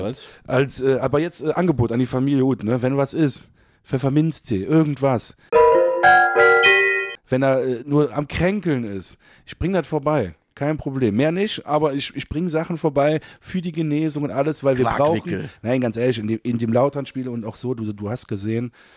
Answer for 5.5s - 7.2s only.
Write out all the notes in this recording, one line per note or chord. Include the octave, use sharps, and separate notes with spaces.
A#4 B4 D#5 B5
F4 C5
D5 F#5 G5 F6 G6 G#6
F#4 A#4 D5 G5 F6 B6
G4 A#6 B6 D#7 G7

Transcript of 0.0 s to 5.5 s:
32. Als, äh, aber jetzt äh, Angebot an die Familie Uth, ne? Wenn was ist, Pfefferminztee, irgendwas.